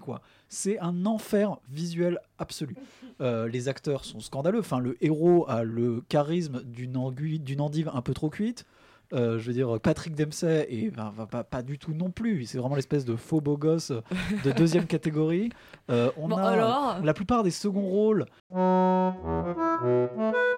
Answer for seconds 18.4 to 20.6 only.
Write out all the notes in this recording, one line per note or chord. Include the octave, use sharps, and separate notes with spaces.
F#3
E2
F3
E4
B2
A3
B4